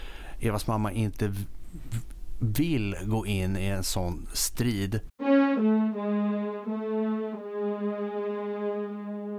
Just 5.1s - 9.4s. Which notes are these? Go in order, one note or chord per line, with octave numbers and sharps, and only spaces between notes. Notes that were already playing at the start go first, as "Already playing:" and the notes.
C#4
A3
G#3
A3
G#3